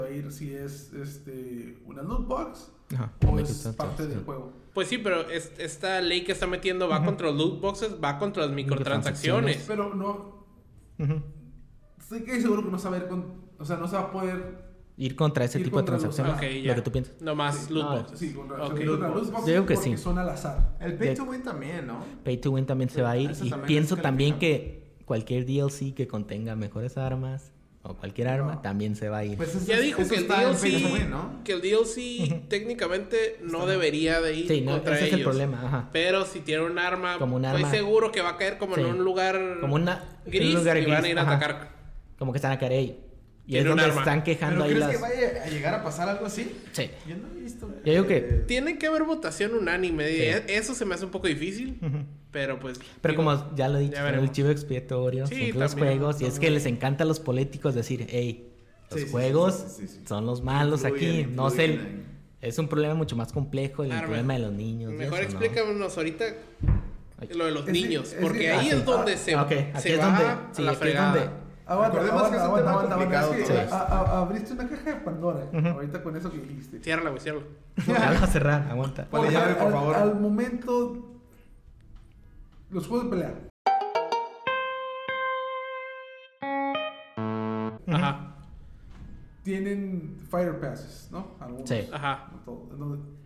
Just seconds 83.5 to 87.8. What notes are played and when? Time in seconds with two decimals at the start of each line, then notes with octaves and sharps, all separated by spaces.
83.66 A4 B4 G5
83.81 G#4
83.95 E3 E4 A#4
84.12 A#4
84.47 C5
85.09 C5
86.42 C#4
86.75 D#5
87.17 A2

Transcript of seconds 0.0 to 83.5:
va a ir si es este una loot box Ajá, o es parte sí. del juego. Pues sí, pero es- esta ley que está metiendo va contra los loot boxes, va contra las microtransacciones. Pero no Ujú. estoy que seguro que no se va a ir con, o sea, no se va a poder Ir contra ese Ir tipo de contra los- transacciones. Ok, lo ya. que tú piensas. No más Sí. loot boxes. sí, contra, Ok. contra loot boxes Yo digo que sí. son al azar. El pay De- to win también, ¿no? Pay to win también se va a ir. Y pienso también que cualquier DLC que contenga mejores armas o cualquier arma No. también se va a ir. Pues eso Ya dijo que el DLC, win, ¿no? que el DLC técnicamente no debería de ir sí, no, contra ese es el ellos. problema. Ajá. Pero si tiene un arma, Como un estoy arma- seguro que va a caer como Sí. en un lugar Como una gris un lugar y van a gris, ir a atacar. Como que están a caer ahí. Y es donde arma. están quejando ¿Pero ahí crees las. que vaya a llegar a pasar algo así? Sí. Yo no he visto. Yo digo que... Tiene que haber votación unánime. Sí. e- Eso se me hace un poco difícil. Pero pues. Pero digo, como ya lo he dicho, el chivo expiatorio, Sí, son los también, juegos, y es que les encanta a los políticos decir, hey, los Sí, juegos sí, sí, sí, sí. son los malos aquí, no sé, el- es un problema mucho más complejo el Claro, problema de los niños. Mejor eso, ¿no? explícanos ahorita lo de los Es niños. es porque que- ahí ah, es sí. donde Ah, se, ok, se aquí es va donde- a sí, la aquí es fregada. Aguanta, que es aguanta, un tema aguanta, aguanta, complicado es que todo a- esto. a- a- abriste una caja de Pandora ahorita con eso que dijiste. Ciérrala, güey, ciérrala. Ya lo va a cerrar, aguanta. Ponle llave, por al- favor. Al momento, los juegos de pelea